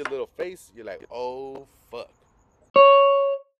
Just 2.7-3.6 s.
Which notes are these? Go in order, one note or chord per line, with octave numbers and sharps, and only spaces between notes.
C#5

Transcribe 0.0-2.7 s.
a little face. You're like, oh fuck.